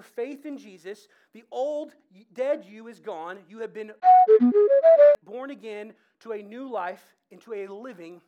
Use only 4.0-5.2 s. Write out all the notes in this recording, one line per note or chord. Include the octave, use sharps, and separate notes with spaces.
F#5
A4
B3
G#4
C#5
E5
D5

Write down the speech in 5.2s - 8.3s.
born again to a new life, into a living